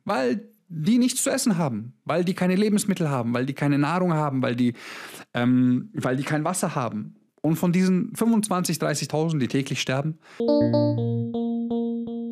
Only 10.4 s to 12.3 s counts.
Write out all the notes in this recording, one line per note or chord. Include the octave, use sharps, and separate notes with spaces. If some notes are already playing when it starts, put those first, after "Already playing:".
Already playing: A#3
D4
A#2
D4
A#3
A#3
A#3
A#3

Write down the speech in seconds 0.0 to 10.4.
weil die nichts zu essen haben, weil die keine Lebensmittel haben, weil die keine Nahrung haben, weil die, ähm, weil die kein Wasser haben. Und von diesen 25.000, 30.000, die täglich sterben,